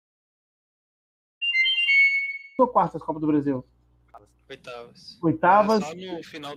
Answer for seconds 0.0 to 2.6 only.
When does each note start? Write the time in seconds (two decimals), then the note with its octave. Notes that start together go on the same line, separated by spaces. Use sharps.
1.42 F7
1.53 C7
1.65 G7
1.76 F7
1.88 C#7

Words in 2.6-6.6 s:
ou quartas da Copa do Brasil? Oitavas. Oitavas. É só no final